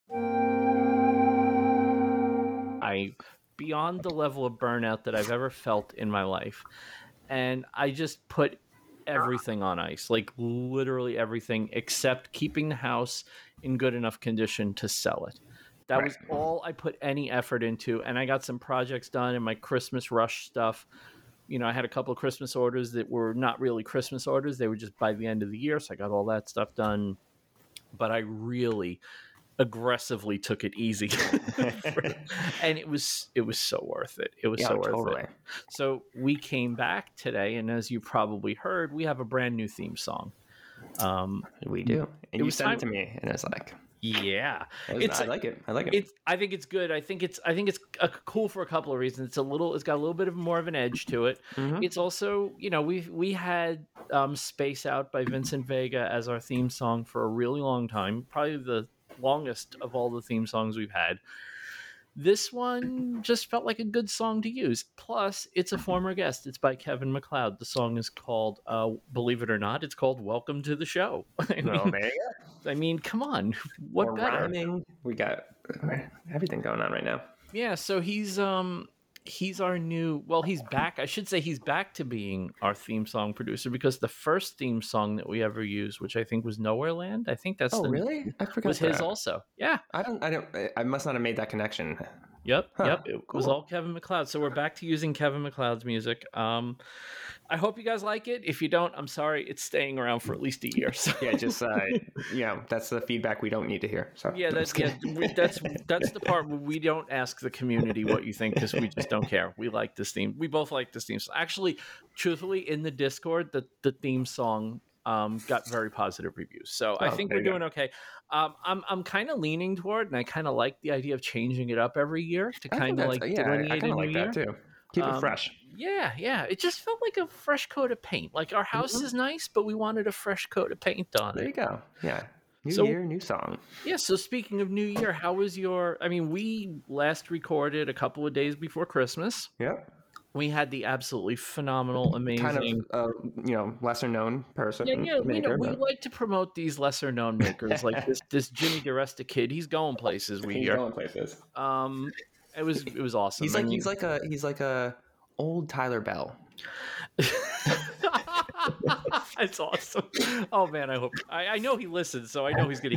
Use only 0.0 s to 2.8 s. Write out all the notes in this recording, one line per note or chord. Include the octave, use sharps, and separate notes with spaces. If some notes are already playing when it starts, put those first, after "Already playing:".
G2 A#3 C4 G5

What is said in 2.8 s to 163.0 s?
I beyond the level of burnout that I've ever felt in my life, and I just put everything on ice, like literally everything except keeping the house in good enough condition to sell it. That Right. was all I put any effort into, and I got some projects done and my Christmas rush stuff. You know, I had a couple of Christmas orders that were not really Christmas orders; they were just by the end of the year. So I got all that stuff done. But I really aggressively took it easy, and it was it was so worth it. It was Yeah, so worth totally. it. So we came back today, and as you probably heard, we have a brand new theme song. Um, We do. And you was sent time- it to me, and it's like, yeah, was- it's I like it. I like it. it's. I think it's good. I think it's. I think it's uh cool for a couple of reasons. It's a little. It's got a little bit of more of an edge to it. Mm-hmm. It's also, you know, we we had um, "Space Out" by Vincent Vega as our theme song for a really long time. Probably the longest of all the theme songs we've had. This one just felt like a good song to use. Plus, it's a former guest. It's by Kevin MacLeod. The song is called, uh, believe it or not, it's called "Welcome to the Show." I mean, oh. I mean, come on, what We're better? rhyming. We got everything going on right now. Yeah, so he's um he's our new well, he's back. I should say he's back to being our theme song producer because the first theme song that we ever used, which I think was Nowhere Land, I think that's Oh, the, really? I forgot was his also. Yeah. I don't. I don't. I must not have made that connection. Yep, Huh, yep. It was all Kevin MacLeod. So we're back to using Kevin MacLeod's music. Um I hope you guys like it. If you don't, I'm sorry. It's staying around for at least a year. So Yeah, just uh, you know, that's the feedback we don't need to hear. So Yeah, that's yeah, that's that's the part where we don't ask the community what you think because we just don't care. We like this theme. We both like this theme. So actually, truthfully, in the Discord, the the theme song um, got very positive reviews. So I Oh, think we're you go. doing okay. Um, I'm I'm kind of leaning toward, and I kind of like the idea of changing it up every year to kind of like yeah, I, I a kind of new like year. that too. Keep it Um, fresh. Yeah, yeah. It just felt like a fresh coat of paint. Like our house Mm-hmm. is nice, but we wanted a fresh coat of paint on There it. you go. Yeah. New So- year, new song. Yeah, so speaking of New Year, how was your I mean, we last recorded a couple of days before Christmas. Yep. We had the absolutely phenomenal, amazing Kind of, uh, you know, lesser known person. yeah, yeah, we, know, maker, we like to promote these lesser known makers like this this Jimmy DeResta kid. He's going places we he's hear. going places. Um it was it was awesome. He's I like mean- he's like a he's like a old Tyler Bell. That's awesome. Oh man, I hope I, I know he listens, so I know he's going to